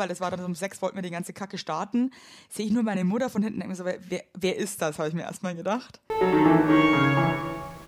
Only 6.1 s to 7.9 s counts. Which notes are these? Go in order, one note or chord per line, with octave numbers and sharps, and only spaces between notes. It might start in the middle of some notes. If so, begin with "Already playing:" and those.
Already playing: A4
F#3
D#3
E3
D#3 C#5
C#3
E3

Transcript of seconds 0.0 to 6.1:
weil das war dann um sechs, wollten wir die ganze Kacke starten. Sehe ich nur meine Mutter von hinten, denke mir so, wer, wer ist das, habe ich mir erstmal gedacht.